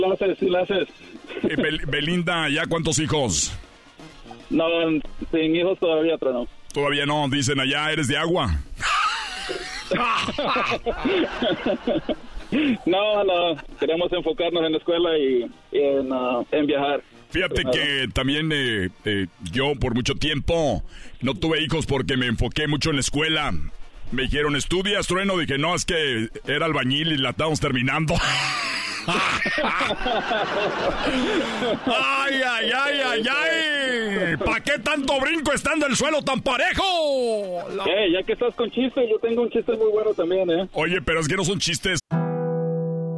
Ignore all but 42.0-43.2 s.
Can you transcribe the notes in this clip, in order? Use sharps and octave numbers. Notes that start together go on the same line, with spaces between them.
E3 G3 B3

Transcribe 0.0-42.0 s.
la haces, sí la haces. Eh, Bel- Belinda, ¿ya cuántos hijos? No, sin hijos todavía, Trueno. Todavía no, dicen allá, eres de agua. No, no, queremos enfocarnos en la escuela y, y en, ah, en viajar. Fíjate que también eh, eh, yo por mucho tiempo no tuve hijos porque me enfoqué mucho en la escuela. Me dijeron, ¿estudias, Trueno? Dije, no, es que era albañil y la estábamos terminando. ¡Ay, ay, ay, ay, ay! ¿Para qué tanto brinco estando el suelo tan parejo? Eh, ya que estás con chistes, yo tengo un chiste muy bueno también, ¿eh? Oye, pero es que no son chistes,